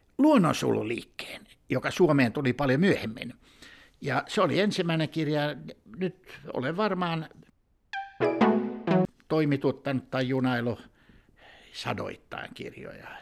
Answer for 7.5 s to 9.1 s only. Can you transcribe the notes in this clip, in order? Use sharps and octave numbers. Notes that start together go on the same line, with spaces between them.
G5
B2 E4 G#4 D5 D7
G#3 A3 B3 F#4
E3 F#3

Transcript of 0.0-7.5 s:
luonnonsululiikkeen, joka Suomeen tuli paljon myöhemmin. Ja se oli ensimmäinen kirja, nyt olen varmaan